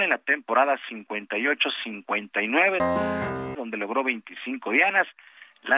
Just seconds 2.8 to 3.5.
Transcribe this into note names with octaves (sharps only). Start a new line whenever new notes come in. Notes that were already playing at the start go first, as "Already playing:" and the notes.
Already playing: F2 C5 D#5
G#3
C2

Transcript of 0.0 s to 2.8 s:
en la temporada 58-59,